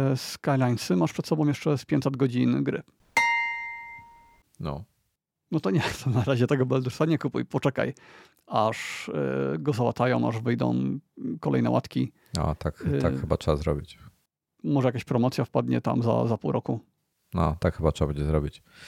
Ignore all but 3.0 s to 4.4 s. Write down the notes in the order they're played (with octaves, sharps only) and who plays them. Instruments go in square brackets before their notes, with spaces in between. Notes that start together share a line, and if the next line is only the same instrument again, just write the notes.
[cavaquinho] A#5 [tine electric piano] C7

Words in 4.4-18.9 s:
No. No to nie, to na razie tego Baldursa nie kupuj, poczekaj, aż y, go załatają, aż wyjdą kolejne łatki. No, tak, y, tak chyba trzeba zrobić. Może jakaś promocja wpadnie tam za, za pół roku. No, tak chyba trzeba będzie zrobić.